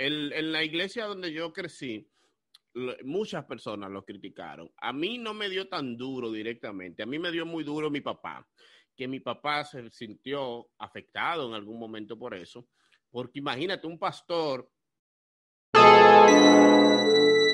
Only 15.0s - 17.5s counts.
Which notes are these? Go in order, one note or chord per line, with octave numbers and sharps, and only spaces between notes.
B2 F3 G#3 G#4 A4
D4 B6
A4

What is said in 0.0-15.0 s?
En la iglesia donde yo crecí, muchas personas lo criticaron. A mí no me dio tan duro directamente. A mí me dio muy duro mi papá, que mi papá se sintió afectado en algún momento por eso. Porque imagínate un pastor,